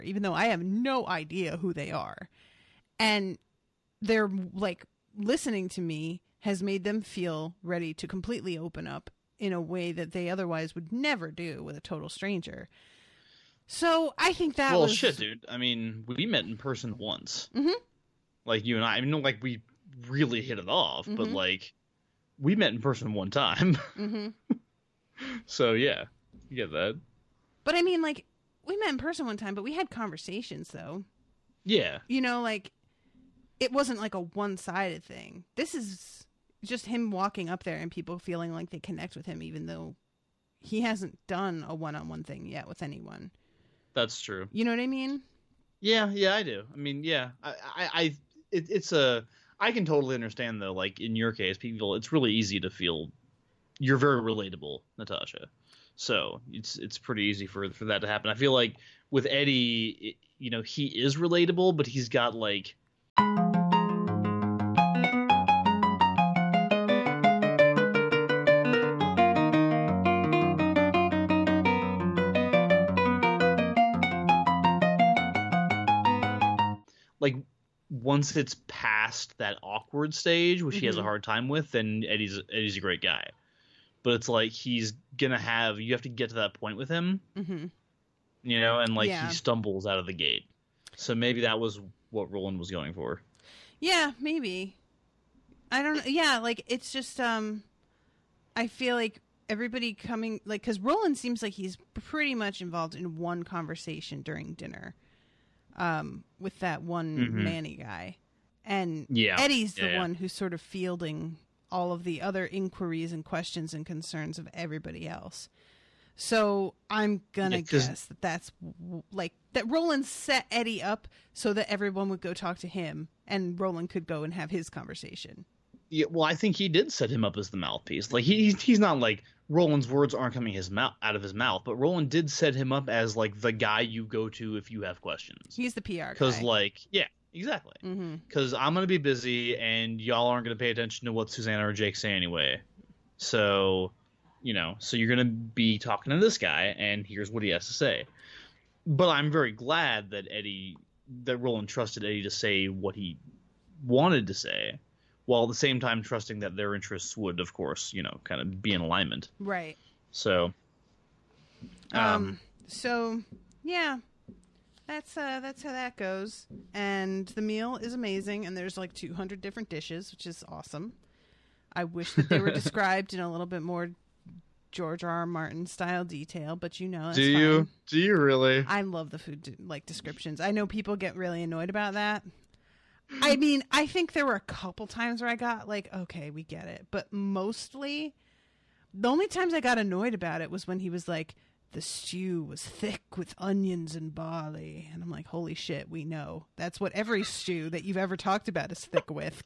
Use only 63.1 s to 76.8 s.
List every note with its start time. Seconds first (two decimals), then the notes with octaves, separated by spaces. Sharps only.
63.18 G#3 B5
63.37 F3
63.54 F3
63.72 G#3 A#5
63.89 F3
64.07 G#2
64.25 G#3
64.42 G#2
64.59 G#2
64.77 F3 G#5
64.95 B3
65.04 F#5
65.12 B3
65.30 F#2 G#5
65.48 F#2 G#5
65.65 G#3 A#5
65.83 F#2 B5
66.00 F#2 A#5
66.18 F3 G#5
66.36 F3 F#5
66.53 G#3 F5
66.71 G#3 D#5
66.88 B3 D5
67.06 D3 F#5
67.24 G#3 F5
67.42 D3 D#5
67.59 D3 D5
67.76 G#3 B4
67.94 D3 A#4
68.11 D3 A#4
68.29 D3 B4
68.47 D3 D5
68.65 B3
68.73 A#4
68.82 D3
69.00 F#2 G#4
69.17 A#3 F4
69.35 D#3 D#4
69.53 D#3 D#4
69.71 A#3
69.88 F#2
70.05 A#3 F4
70.24 D#3
70.33 F4
70.41 F#2
70.58 F#2 D#4
70.76 F#2 D4
70.94 F#2 F4
71.12 F#2 D#4
71.29 F#2 D#4
71.47 F#2 D#4
71.65 B3 A#4
71.82 F#2
72.00 F3
72.17 F#2 B4
72.35 B3 D#5
72.53 F3 D5
72.70 F#2 D5
72.88 F#2
72.97 B4
73.05 B3
73.23 F3 A#4
73.40 F2 B4
73.58 A#3 D#5
73.76 A#3 F5
73.94 F2
74.03 F#5
74.11 F3
74.29 F2 G#5
74.46 F2 B5
74.64 F3 A#5
74.81 F3 D#5
74.99 A#3 F5
75.17 F2 F#5
75.35 G#2 F#5
75.52 F3 F#5
75.70 G#2 F#5
75.88 G#2 G#5
76.05 B3 A#5
76.22 G#2 F#5
76.41 G#2 G#5
76.59 G#2 A#5